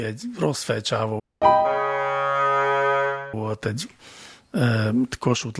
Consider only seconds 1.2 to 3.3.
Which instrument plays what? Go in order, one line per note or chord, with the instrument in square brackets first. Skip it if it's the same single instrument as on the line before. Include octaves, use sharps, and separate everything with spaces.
[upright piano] D#5 G5 B5
[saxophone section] C#3